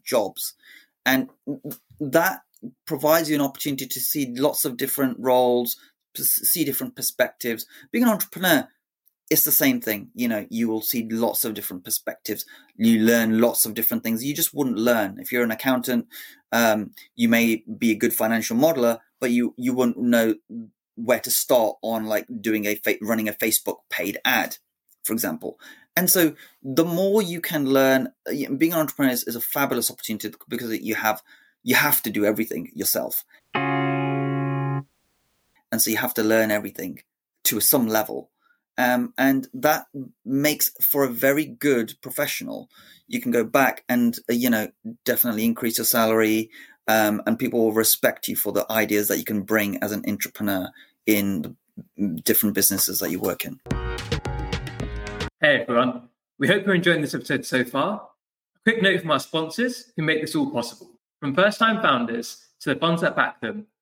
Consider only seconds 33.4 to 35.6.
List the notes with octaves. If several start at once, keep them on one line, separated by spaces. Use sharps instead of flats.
C#3 C#4 F4 F#4 G#4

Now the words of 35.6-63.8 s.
and so you have to learn everything to some level. Um, and that makes for a very good professional. You can go back and, uh, you know, definitely increase your salary, um, and people will respect you for the ideas that you can bring as an entrepreneur in different businesses that you work in. Hey, everyone. We hope you're enjoying this episode so far. A quick note from our sponsors who make this all possible. From first time founders to the funds that back them,